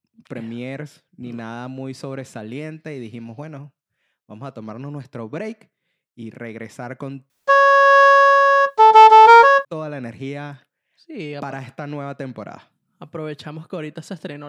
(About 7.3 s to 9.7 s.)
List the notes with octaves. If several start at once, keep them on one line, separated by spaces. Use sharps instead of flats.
C#5
A4
A4
A4
A#4
C#5